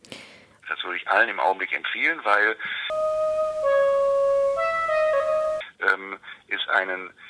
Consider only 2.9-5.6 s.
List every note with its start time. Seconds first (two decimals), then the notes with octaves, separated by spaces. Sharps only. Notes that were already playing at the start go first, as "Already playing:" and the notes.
Already playing: D#5
3.63 C#5
4.56 E5
4.88 D#5
5.13 C#5
5.20 D#5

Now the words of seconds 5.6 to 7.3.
ähm, es einen,